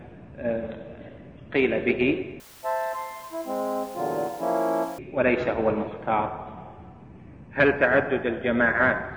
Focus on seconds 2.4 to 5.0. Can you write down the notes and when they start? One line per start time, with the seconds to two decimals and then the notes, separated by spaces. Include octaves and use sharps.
2.65 C5 E5 A5
2.95 C6
3.32 E4
3.46 G#3 C4
3.95 E2 A#2 D3 F#3 F4
4.40 F3 A#3 C#4 E4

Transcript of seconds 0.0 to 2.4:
آه، قيل به